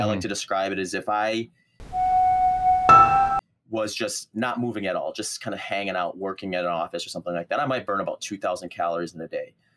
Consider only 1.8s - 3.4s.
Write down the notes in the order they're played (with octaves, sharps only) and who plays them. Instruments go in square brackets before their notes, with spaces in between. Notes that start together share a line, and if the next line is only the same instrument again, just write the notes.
[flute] F#5
[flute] G5 [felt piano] E6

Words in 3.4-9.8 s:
was just not moving at all, just kind of hanging out, working at an office or something like that, I might burn about 2,000 calories in a day.